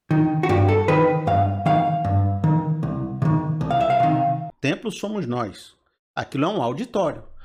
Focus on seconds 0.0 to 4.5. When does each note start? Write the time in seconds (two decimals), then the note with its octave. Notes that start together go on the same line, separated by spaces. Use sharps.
0.11 D#3
0.43 F#4
0.49 G2 G4
0.69 A4
0.88 D#3 B4
1.27 G2 F5
1.66 D#3 F5
2.04 G2
2.44 D#3
2.83 C2
3.22 C3
3.25 D#3
3.61 C2
3.71 F5
3.81 E5
3.90 F5
4.00 C3 D#3